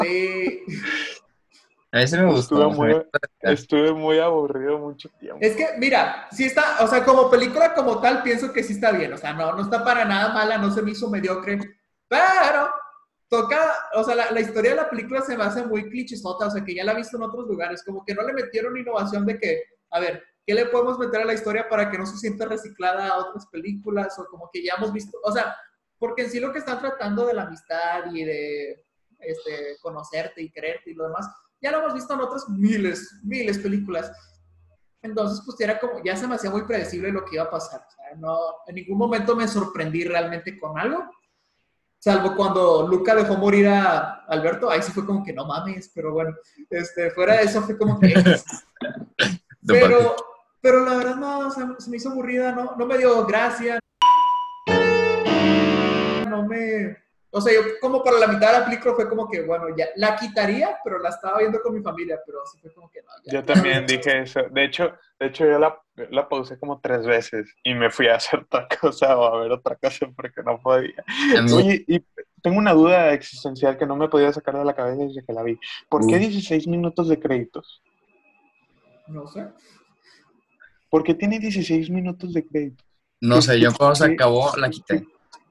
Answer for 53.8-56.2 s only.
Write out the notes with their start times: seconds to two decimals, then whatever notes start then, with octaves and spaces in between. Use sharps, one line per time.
54.02 B5
54.68 F#2 A4 A#4 A6
55.26 G2 A3 D#4 E4 F#4